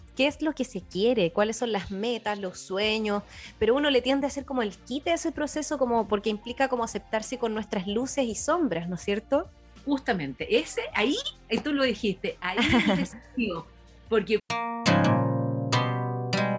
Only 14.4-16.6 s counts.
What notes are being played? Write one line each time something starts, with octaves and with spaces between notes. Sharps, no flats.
A#3
G#2 C#3 F3 G3 G#3
A#2
B2 B3 G4 C6
G3 G#3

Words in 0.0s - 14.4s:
qué es lo que se quiere, cuáles son las metas, los sueños, pero uno le tiende a hacer como el quite de ese proceso como porque implica como aceptarse con nuestras luces y sombras, ¿no es cierto? Justamente, ese ahí, ahí tú lo dijiste, ahí es el desafío, porque